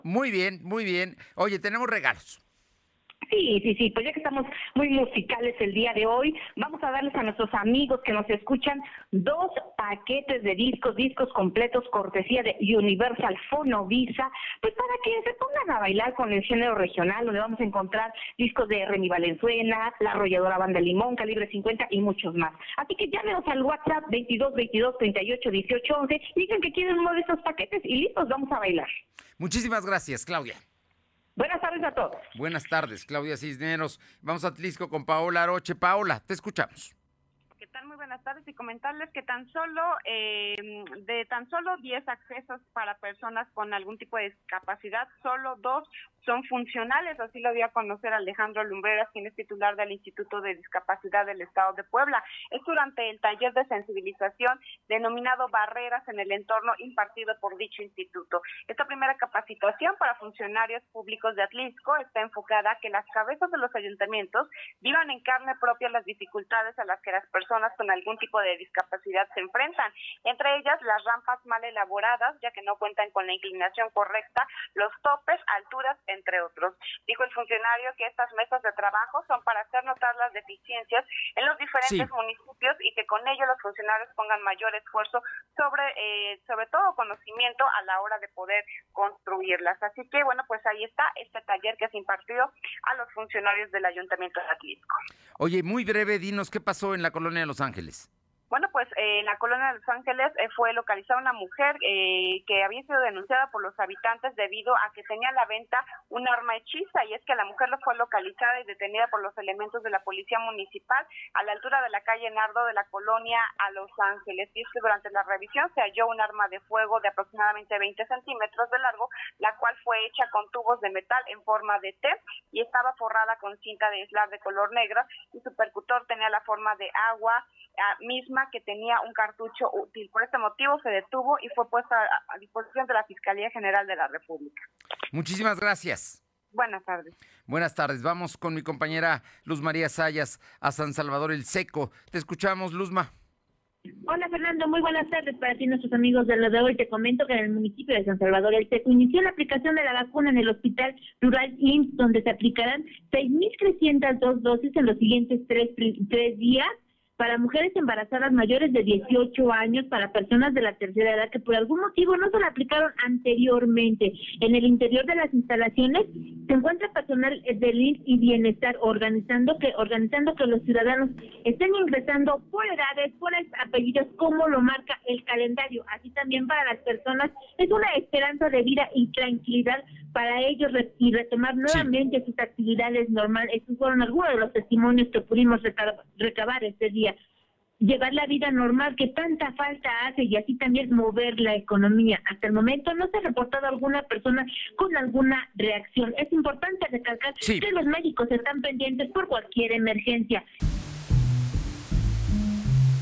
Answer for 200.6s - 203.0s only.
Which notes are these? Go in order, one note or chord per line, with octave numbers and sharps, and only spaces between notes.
D3
B2
D4
A1
G#3
C3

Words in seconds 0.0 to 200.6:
Muy bien, muy bien. Oye, tenemos regalos. Sí, sí, sí, pues ya que estamos muy musicales el día de hoy, vamos a darles a nuestros amigos que nos escuchan dos paquetes de discos, discos completos, cortesía de Universal Fonovisa, pues para que se pongan a bailar con el género regional, donde vamos a encontrar discos de Remy Valenzuela, La Arrolladora Banda Limón, Calibre 50 y muchos más. Así que llámenos al WhatsApp 22 22 38 18 11, digan que quieren uno de estos paquetes y listos, vamos a bailar. Muchísimas gracias, Claudia. Buenas tardes a todos. Buenas tardes, Claudia Cisneros. Vamos a Tlisco con Paola Aroche. Paola, te escuchamos. ¿Qué tal? Muy buenas tardes y comentarles que tan solo eh, de tan solo 10 accesos para personas con algún tipo de discapacidad, solo dos son funcionales, así lo dio a conocer Alejandro Lumbreras, quien es titular del Instituto de Discapacidad del Estado de Puebla. Es durante el taller de sensibilización denominado Barreras en el entorno impartido por dicho instituto. Esta primera capacitación para funcionarios públicos de Atlisco está enfocada a que las cabezas de los ayuntamientos vivan en carne propia las dificultades a las que las personas con algún tipo de discapacidad se enfrentan, entre ellas las rampas mal elaboradas, ya que no cuentan con la inclinación correcta, los topes, alturas, entre otros. Dijo el funcionario que estas mesas de trabajo son para hacer notar las deficiencias en los diferentes municipios y que con ello los funcionarios pongan mayor esfuerzo sobre, eh, sobre todo conocimiento a la hora de poder construirlas. Así que, bueno, pues ahí está este taller que se impartió a los funcionarios del Ayuntamiento de Atlisco. Oye, muy breve, dinos qué pasó en la colonia de Los Ángeles. Bueno, pues eh, en la colonia de Los Ángeles eh, fue localizada una mujer eh, que había sido denunciada por los habitantes debido a que tenía la venta un arma hechiza y es que la mujer lo fue localizada y detenida por los elementos de la policía municipal a la altura de la calle Nardo de la colonia a Los Ángeles. Y es que durante la revisión se halló un arma de fuego de aproximadamente 20 centímetros de largo, la cual fue hecha con tubos de metal en forma de T y estaba forrada con cinta de aislar de color negro y su percutor tenía la forma de agua ah, que tenía un cartucho útil. Por este motivo se detuvo y fue puesta a, disposición de la Fiscalía General de la República. Muchísimas gracias. Buenas tardes. Buenas tardes. Vamos con mi compañera Luz María Sayas a San Salvador el Seco. Te escuchamos, Luzma. Hola Fernando, muy buenas tardes para ti nuestros amigos de lo de hoy. Te comento que en el municipio de San Salvador el Seco inició la aplicación de la vacuna en el Hospital Rural IMSS, donde se aplicarán 6.302 dosis en los siguientes tres, tres días para mujeres embarazadas mayores de 18 años, para personas de la tercera edad que por algún motivo no se la aplicaron anteriormente. En el interior de las instalaciones se encuentra personal del INS y Bienestar organizando que organizando que los ciudadanos estén ingresando por edades, por apellidos, como lo marca el calendario. Así también para las personas es una esperanza de vida y tranquilidad para ellos y retomar nuevamente sus actividades normales. Estos fueron algunos de los testimonios que pudimos recabar este día. Llevar la vida normal que tanta falta hace y así también mover la economía. Hasta el momento no se ha reportado alguna persona con alguna reacción. Es importante recalcar que los médicos están pendientes por cualquier emergencia.